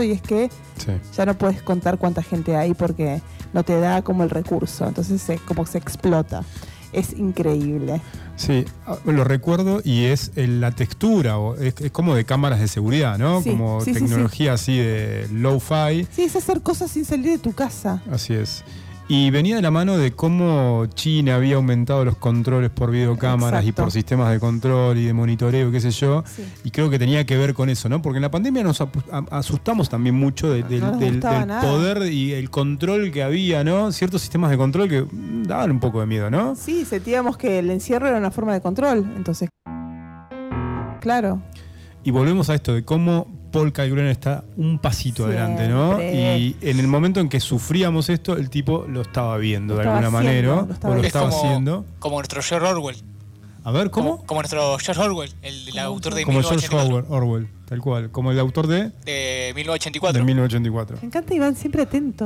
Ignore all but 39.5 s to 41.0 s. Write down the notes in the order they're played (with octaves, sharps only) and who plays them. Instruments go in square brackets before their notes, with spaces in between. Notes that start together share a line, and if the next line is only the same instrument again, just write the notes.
[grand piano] E2
C4
E1
A1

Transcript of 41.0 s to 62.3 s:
claro. Y volvemos a esto de cómo Paul Calgren está un pasito adelante, ¿no? Y en el momento en que sufríamos esto, el tipo lo estaba viendo Lo de estaba alguna haciendo, manera, lo estaba o lo Es estaba como, haciendo. como nuestro George Orwell. A ver, ¿cómo? Como, como nuestro George Orwell, el, el autor de Como George 1984. Orwell, Orwell, tal cual. Como el autor de, De 1984. de 1984. Me encanta Iván, siempre atento,